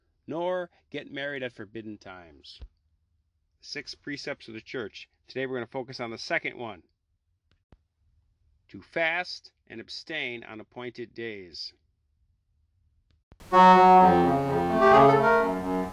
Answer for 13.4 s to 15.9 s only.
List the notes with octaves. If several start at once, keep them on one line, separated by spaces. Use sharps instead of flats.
F#3 F#4
F#3
F2
C#3
F2
A3
G4
C#3 G#4
A4
A3
A#4
F#2
F#2